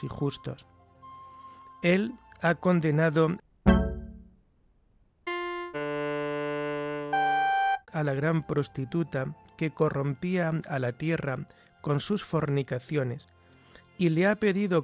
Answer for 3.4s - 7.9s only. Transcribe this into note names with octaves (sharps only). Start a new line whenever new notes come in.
G#1 C#2 F#3 A3 E5 G6
F4
D3
G5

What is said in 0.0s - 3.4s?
y justos. Él ha condenado